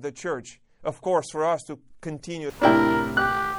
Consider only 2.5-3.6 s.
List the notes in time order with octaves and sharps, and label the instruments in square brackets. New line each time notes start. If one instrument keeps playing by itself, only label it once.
[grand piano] A2 C3 [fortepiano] D4 E4 G5 [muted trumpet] A#4
[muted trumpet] G4 [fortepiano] F#6